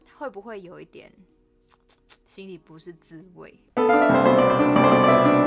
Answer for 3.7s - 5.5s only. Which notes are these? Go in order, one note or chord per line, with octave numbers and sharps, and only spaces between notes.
B3 A4
F5
D4
E5
C2
C5
B2 C5
B3 D5
C5
D4
C2 D5
C5
B2 D5
D5
B3 E5
D4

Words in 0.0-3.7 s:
他会不会有一点心里不是滋味？